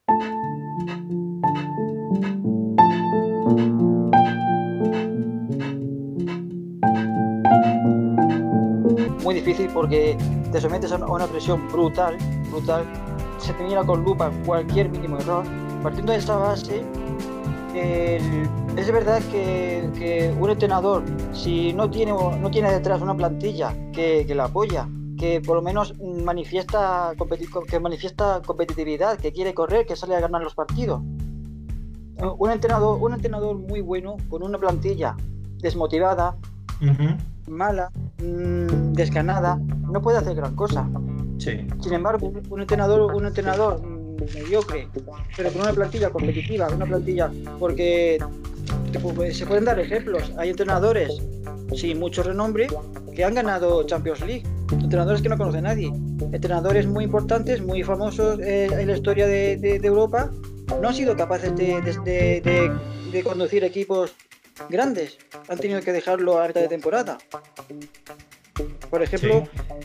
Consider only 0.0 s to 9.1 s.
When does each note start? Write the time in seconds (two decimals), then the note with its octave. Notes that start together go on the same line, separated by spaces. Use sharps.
0.08 A3 A5
0.43 D3
0.75 F3
1.09 F3
1.43 D3 A5
1.77 A3
2.11 G3
2.44 A2
2.78 F3 A5
3.12 A3
3.46 A#2
3.79 F3
4.13 A#2 G5
4.47 F3
4.80 A3
5.14 A#2
5.49 C#3
5.82 C#3
6.16 F3
6.49 F3
6.83 A2 G5
7.17 A2
7.45 G5
7.50 A#2 F5
7.85 A#2
8.18 E3 G5
8.52 A2
8.85 A#3